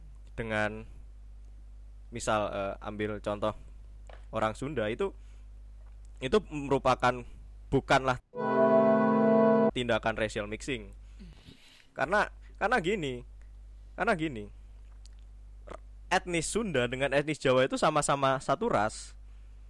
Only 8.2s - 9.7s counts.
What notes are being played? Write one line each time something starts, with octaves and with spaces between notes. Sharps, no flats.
C3 D#3 A3 B4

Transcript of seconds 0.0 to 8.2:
dengan misal eh, ambil contoh orang Sunda itu itu merupakan bukanlah